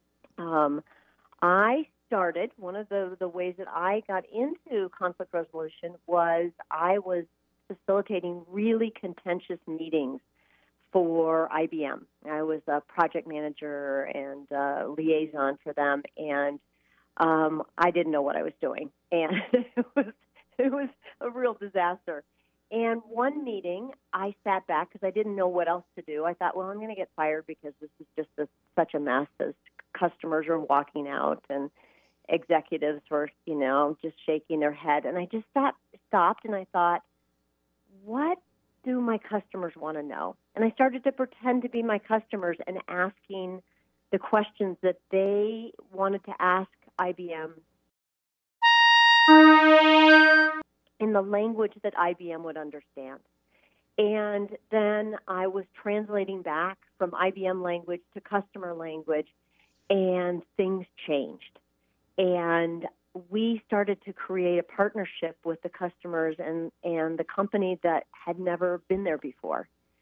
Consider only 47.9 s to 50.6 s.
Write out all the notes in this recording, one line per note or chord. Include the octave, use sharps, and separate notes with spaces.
A#5
D#4
G6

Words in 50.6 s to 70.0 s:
in the language that IBM would understand. And then I was translating back from IBM language to customer language, and things changed. And we started to create a partnership with the customers and, and the company that had never been there before.